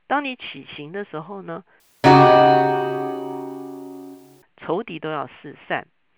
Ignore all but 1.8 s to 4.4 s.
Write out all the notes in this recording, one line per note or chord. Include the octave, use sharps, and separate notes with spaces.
C#3 D#4 F#4 G4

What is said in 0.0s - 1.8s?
当你起行的时候呢？”